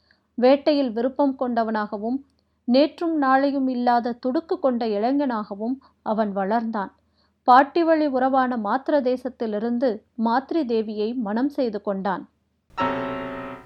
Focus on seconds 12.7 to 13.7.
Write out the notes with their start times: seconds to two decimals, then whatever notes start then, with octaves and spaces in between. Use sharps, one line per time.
12.78 B1 C3 C#4 A4 A#5 E6